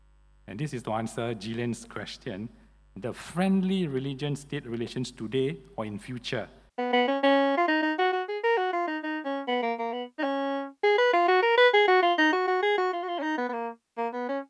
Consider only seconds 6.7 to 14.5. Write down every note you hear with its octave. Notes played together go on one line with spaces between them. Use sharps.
B3
B3
C#4
C#4
F4
D#4
D#4
F#4
F#4
G#4
A#4
F#4
F4
D#4
D#4
C#4
B3
A#3
A#3
B3
D#4
C#4
G#4
B4
F4
F#4
A#4
B4
G#4
F#4
F4
D#4
F#4
F#4
G#4
F#4
F4
F#4
F4
C#4
D#4
B3
B3
A#3
A#3
B3
C#4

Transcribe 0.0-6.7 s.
And this is to answer Gillian's question, the friendly religion-state relations today or in future,